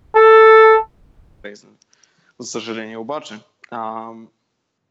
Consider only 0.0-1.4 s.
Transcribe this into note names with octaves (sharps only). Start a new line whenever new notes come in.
A4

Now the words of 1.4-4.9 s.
рейзнали. За съжаление. Обаче, а,